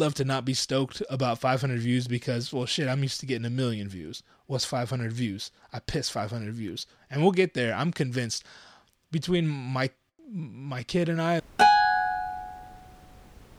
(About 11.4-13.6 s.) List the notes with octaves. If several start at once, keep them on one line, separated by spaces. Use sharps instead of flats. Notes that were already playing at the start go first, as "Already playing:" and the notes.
F#5 G#5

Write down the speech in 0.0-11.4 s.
love to not be stoked about 500 views because, well, shit, I'm used to getting a million views. What's 500 views? I piss 500 views, and we'll get there. I'm convinced. Between my my kid and I,